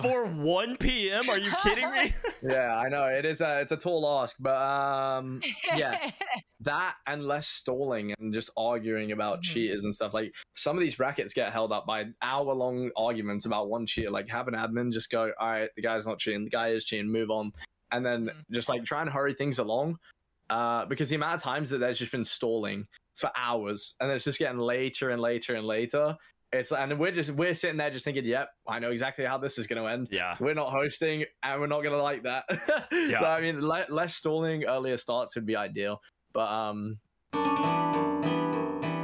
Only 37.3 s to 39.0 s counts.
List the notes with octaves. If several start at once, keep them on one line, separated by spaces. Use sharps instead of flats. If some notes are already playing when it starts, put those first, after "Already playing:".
F#2 D4
C#4
D4
E3 G3 B3
F#2
E3 G3 B3
F#2
E3 G3 B3